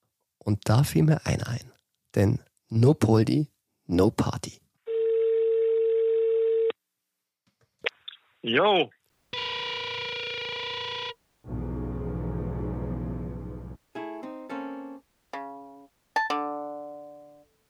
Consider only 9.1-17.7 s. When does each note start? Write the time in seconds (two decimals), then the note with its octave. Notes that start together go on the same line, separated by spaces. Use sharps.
9.34 A#4 B4
11.46 B1 E2 G#2 C#3 F3
13.95 A3 E4 G#4
14.23 C4 D#4
14.49 A#3 C4 C#4 A4
15.33 C#3
16.16 A5
16.30 D3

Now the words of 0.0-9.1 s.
Und da fiel mir einer ein. Denn no Poldi, no Party. Jo.